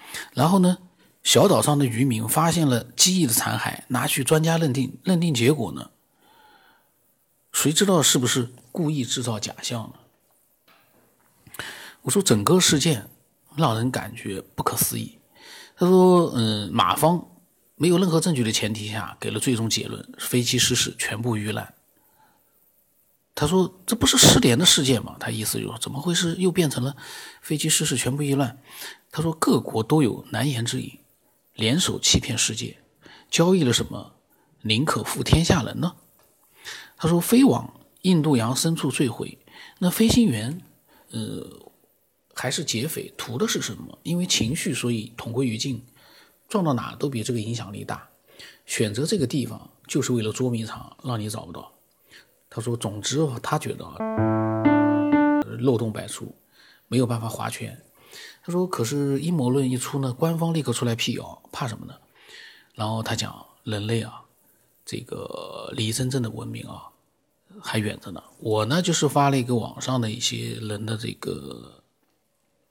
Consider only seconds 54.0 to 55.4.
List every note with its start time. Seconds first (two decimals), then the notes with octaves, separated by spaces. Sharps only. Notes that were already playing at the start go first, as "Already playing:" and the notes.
Already playing: A3
54.17 A2
54.65 D4
55.12 D4